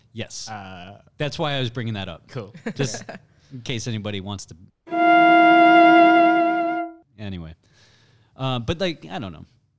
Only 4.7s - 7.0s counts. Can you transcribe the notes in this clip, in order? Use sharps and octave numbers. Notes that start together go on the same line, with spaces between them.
E4 F5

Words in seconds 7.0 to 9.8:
Anyway, uh, but like I don't know.